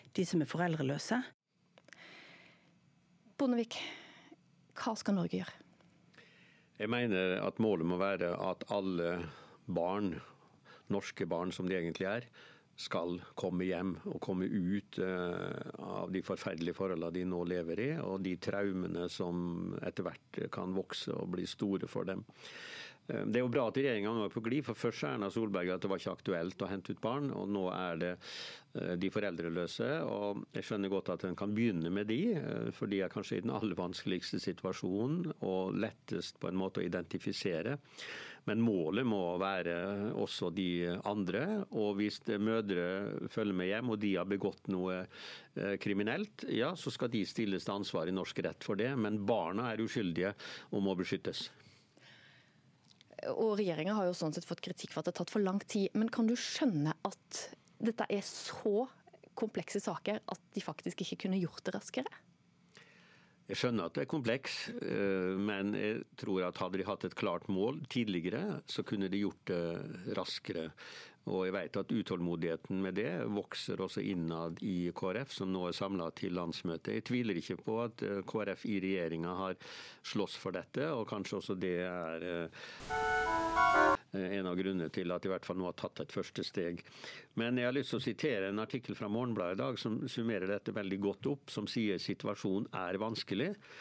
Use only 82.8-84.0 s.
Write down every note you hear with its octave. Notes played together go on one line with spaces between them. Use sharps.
A4 F#5
E4
F5 F#5 C#6
D#4 F4 G4 C#5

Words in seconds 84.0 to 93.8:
en av grunnene til at de i hvert fall nå har tatt et første steg. Men jeg har lyst til å sitere en artikkel fra Morgenbladet i dag som summerer dette veldig godt opp, som sier situasjonen er vanskelig,